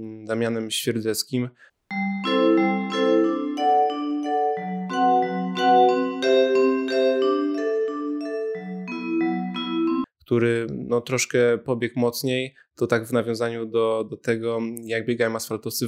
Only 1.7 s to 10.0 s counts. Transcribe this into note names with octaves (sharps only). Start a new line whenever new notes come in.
G3
C4 E4 A4 C5
G3
C4 E4 A4 C5
D4
A4 D5 F#5
D4
A4 D5 F#5
F#3
C4 F#4 B4 F#5
F#3
C4 F#4 B4 F#5
C4
G4 C5 E5
C4
G4 C5 E5
D4
A4 E5
D4
A4 E5
F#3
B3 E4
F#3
B3 E4
C4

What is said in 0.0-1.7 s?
Damianem Świerdzeckim,